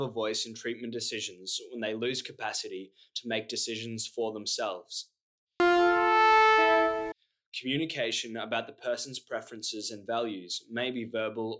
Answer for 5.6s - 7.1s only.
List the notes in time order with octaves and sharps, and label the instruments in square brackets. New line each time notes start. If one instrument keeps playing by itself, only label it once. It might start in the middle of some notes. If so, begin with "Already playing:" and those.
Already playing: [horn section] F4
[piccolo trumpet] A4
[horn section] E4